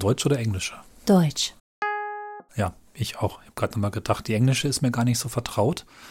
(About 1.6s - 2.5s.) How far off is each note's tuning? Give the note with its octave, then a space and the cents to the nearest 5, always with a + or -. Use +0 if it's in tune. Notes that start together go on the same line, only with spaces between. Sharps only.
G#4 +0